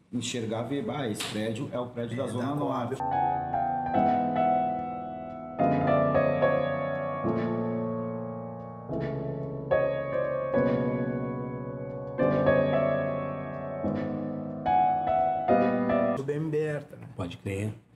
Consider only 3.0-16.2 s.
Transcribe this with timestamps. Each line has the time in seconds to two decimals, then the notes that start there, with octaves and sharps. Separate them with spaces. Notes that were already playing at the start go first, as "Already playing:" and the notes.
Already playing: E2 C#3 G5 A5
3.11 F#5 G#5
3.53 F5 G5
3.86 G5
3.94 G#2 E3 G#3 B3 E5 F#5
4.36 E5 F#5
5.59 F#2 D3 F3 G#3 B3 D#5 F5
5.81 F5
5.87 D5 E5
6.14 C#5 D#5
6.41 C#5 D#5
7.24 A#2 F3 A3
8.89 C#2 C3 E3 A3
9.71 C#5 D#5
10.12 C5 D5
10.54 C#2 B2 F#3 A#3 B4 C#5
12.18 F#2 D3 G3 B3 C5 D5
12.46 C#5 D#5
12.73 D5 E5
13.83 G#2 D#3 G#3 B3
14.66 F#5 G#5
15.07 E5 F#5
15.48 A#2 G3 B3 D#5 F5
15.89 D5 E5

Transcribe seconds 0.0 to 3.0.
enxergar ver, ah, esse prédio é o prédio da Zona da Coab, Norte.